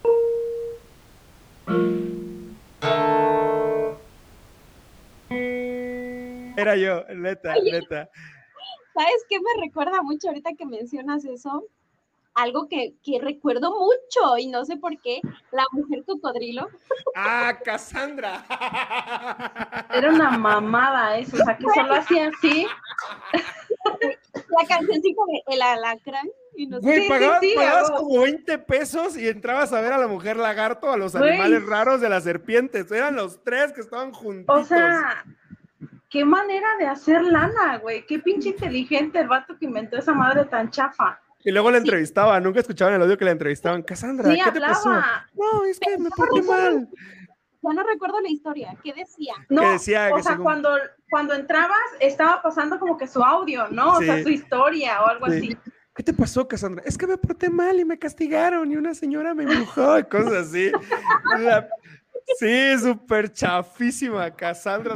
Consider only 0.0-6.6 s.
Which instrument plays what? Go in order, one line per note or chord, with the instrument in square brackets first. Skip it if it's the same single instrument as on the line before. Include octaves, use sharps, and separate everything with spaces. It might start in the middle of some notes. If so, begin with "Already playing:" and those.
[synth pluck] A#4
[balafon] F3 G3 A3 F4 A#4
[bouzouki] D3 D#3 A3
[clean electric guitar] B3